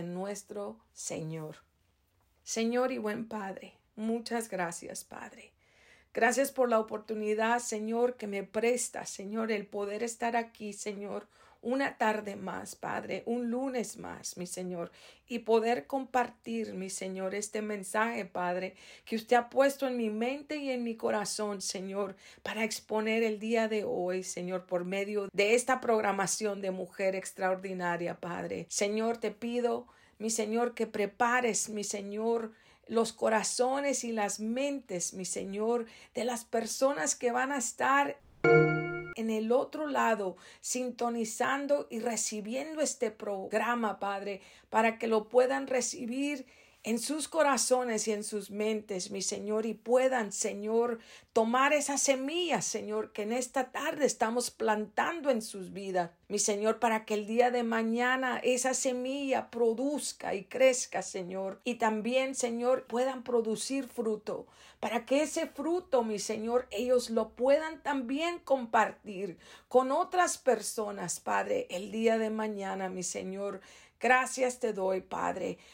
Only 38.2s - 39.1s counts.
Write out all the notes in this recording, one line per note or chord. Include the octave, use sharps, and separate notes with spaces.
D#3 F4 F6 C#7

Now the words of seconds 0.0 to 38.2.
nuestro Señor. Señor y buen Padre, muchas gracias, Padre. Gracias por la oportunidad, Señor, que me presta, Señor, el poder estar aquí, Señor, una tarde más, Padre, un lunes más, mi Señor, y poder compartir, mi Señor, este mensaje, Padre, que usted ha puesto en mi mente y en mi corazón, Señor, para exponer el día de hoy, Señor, por medio de esta programación de mujer extraordinaria, Padre. Señor, te pido, mi Señor, que prepares, mi Señor, los corazones y las mentes, mi Señor, de las personas que van a estar